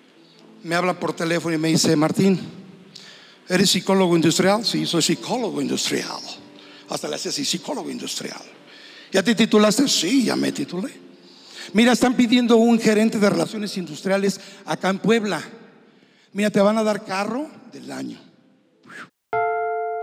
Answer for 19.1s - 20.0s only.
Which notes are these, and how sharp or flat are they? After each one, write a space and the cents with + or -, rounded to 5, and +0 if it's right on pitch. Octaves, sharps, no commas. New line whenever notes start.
A4 +0 F5 +0